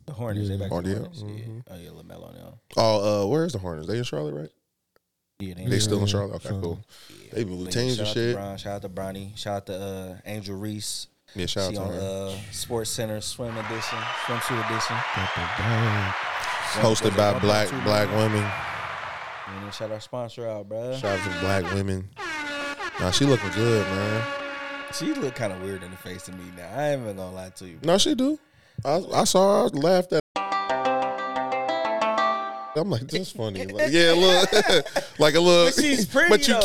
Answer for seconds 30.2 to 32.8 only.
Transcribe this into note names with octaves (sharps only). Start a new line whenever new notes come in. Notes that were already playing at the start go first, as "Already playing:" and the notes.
G3
G4
C3
C4
G3
G4
C3
C4
E4
A3
A3
G4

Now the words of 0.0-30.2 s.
the Hornets. They back Oh, the yeah. Hornets. Yeah. Oh yeah, LaMelo now. Oh, uh, where's the Hornets? They in Charlotte, right? Yeah, they, They still in Charlotte. Okay, Charlotte. cool. They moved But teams yeah, and shout shit. Out shout out to Bronny. Shout out to uh, Angel Reese. Yeah, shout out to on her. uh, Sports Center Swim Edition, Swimsuit Edition. Hosted by black black women. And then shout our sponsor out, bruh. Shout out to black women. Nah, she looking good, man. She look kind of weird in the face to me now. I ain't even gonna lie to you. No, she do. I, I saw her, I laughed at.